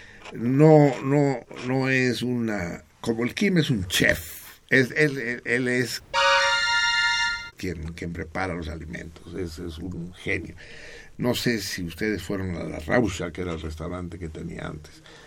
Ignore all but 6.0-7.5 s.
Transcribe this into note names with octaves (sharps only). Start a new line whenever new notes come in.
C#5 A#5 D6 D#6 F6 F#6
A#5 F6 A6 A#6 C7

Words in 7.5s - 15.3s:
quien, quien prepara los alimentos, es, es un genio. No sé si ustedes fueron a la Rausha, que era el restaurante que tenía antes.